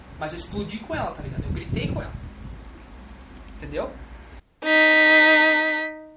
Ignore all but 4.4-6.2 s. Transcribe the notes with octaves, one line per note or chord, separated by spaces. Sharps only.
D#4 B6